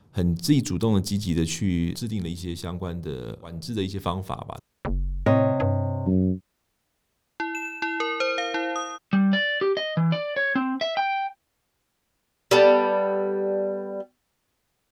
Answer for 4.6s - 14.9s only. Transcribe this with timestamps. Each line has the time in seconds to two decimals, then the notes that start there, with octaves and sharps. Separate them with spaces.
4.85 F#1
5.26 A2 C3 C#5 D#5
5.60 G2
6.07 F#2
7.40 E4
7.55 E7
7.82 E4
8.00 A#4
8.20 C5
8.38 F5
8.54 E4
8.76 D#6
9.13 G3
9.33 D5
9.61 G4
9.77 D#5
9.97 E3
10.12 D5
10.36 C#5
10.55 C4
10.81 E5
10.97 G5
12.51 G3 B3 A4 A5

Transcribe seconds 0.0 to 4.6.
很自己主动的、积极的去制定了一些相关的管制的一些方法吧。